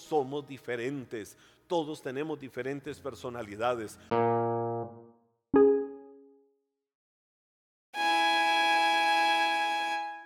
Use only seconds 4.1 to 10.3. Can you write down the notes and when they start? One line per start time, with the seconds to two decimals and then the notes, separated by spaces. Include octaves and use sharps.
4.11 A#2
5.54 C#4 G#4
7.96 E4 G#5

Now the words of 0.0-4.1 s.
somos diferentes, todos tenemos diferentes personalidades.